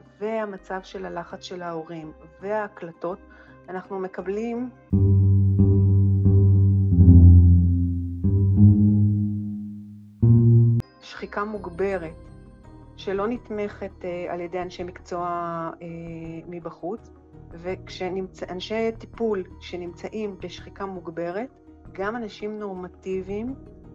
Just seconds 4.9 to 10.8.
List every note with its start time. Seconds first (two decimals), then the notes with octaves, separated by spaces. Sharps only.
4.93 G2
5.59 G2
6.25 G2
6.92 F2
7.00 G2
7.08 F2
8.24 G2
8.57 G#2
10.23 A#2